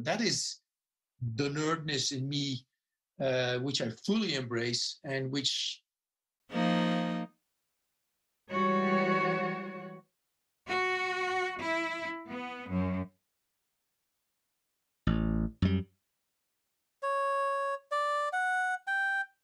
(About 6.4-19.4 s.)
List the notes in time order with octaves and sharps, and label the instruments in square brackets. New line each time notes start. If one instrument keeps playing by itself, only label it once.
[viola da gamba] F3 A#3 D#4
[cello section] E3 G3 G#3 F#4 C#5
F#4
E4
B3
F#2
[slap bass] A1
F#2 G3
[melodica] C#5
D5
F#5
G5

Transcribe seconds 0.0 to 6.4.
And that is the nerdness in me, uh, which I fully embrace and which